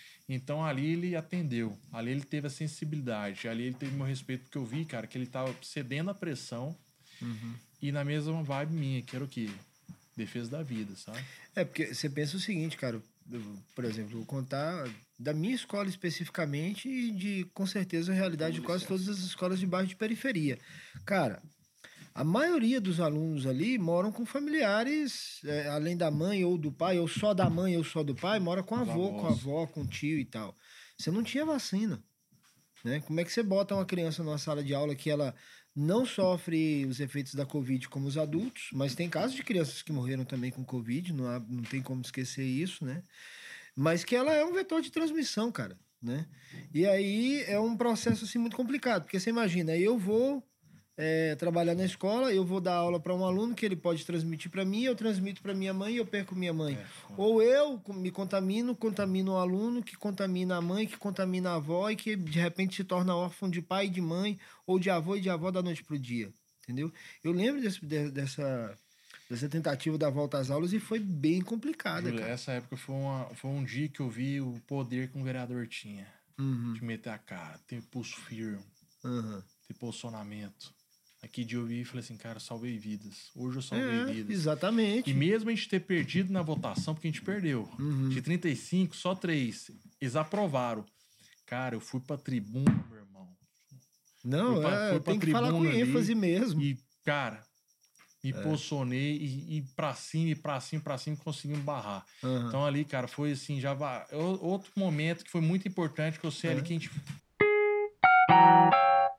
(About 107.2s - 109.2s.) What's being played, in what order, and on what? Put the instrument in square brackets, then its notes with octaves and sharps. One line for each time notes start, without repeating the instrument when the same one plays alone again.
[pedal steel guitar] G#4
F#5 F6
E3 F#3 F#5 G5 A#5
C#5 F5 G5 E6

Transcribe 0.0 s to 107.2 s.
Então, ali ele atendeu. Ali ele teve a sensibilidade. Ali ele teve meu respeito, porque eu vi, cara, que ele tava cedendo à pressão e na mesma vibe minha, que era o quê? Defesa da vida, sabe? É, porque você pensa o seguinte, cara. Por exemplo, vou contar da minha escola especificamente e de, com certeza, a realidade de quase todas as escolas de bairro de periferia. Cara, a maioria dos alunos ali moram com familiares, é, além da mãe ou do pai, ou só da mãe ou só do pai, mora com avô, com avó, com tio e tal. Você não tinha vacina. Né? Como é que você bota uma criança numa sala de aula que ela não sofre os efeitos da Covid como os adultos, mas tem casos de crianças que morreram também com Covid, não, há- não tem como esquecer isso, né? Mas que ela é um vetor de transmissão, cara, né? E aí é um processo assim muito complicado, porque você imagina, eu vou é, trabalhar na escola, eu vou dar aula para um aluno que ele pode transmitir para mim, eu transmito para minha mãe e eu perco minha mãe. Ou eu me contamino, contamino o aluno, que contamina a mãe, que contamina a avó e que de repente se torna órfão de pai e de mãe, ou de avô e de avó da noite pro dia. Entendeu? Eu lembro desse- de- dessa, dessa tentativa da volta às aulas e foi bem complicada, Júlio, cara. essa época foi, uma, foi um dia que eu vi o poder que um vereador tinha. Uhum, De meter a cara, ter pulso firme, uhum. ter posicionamento. Aqui de eu vi e falei assim, cara, salvei vidas. Hoje eu salvei É, vidas. exatamente. E mesmo a gente ter perdido na votação, porque a gente perdeu. Uhum. De 35, só três. Eles aprovaram. Cara, eu fui pra tribuna, meu irmão. Não, Fui pra- é, fui pra tem que falar com tribuna ali ênfase mesmo. E, cara, me É. posicionei e, e pra cima, e pra cima, pra cima, conseguimos barrar. Aham. Então ali, cara, foi assim, já outro momento que foi muito importante, que eu sei ali que a gente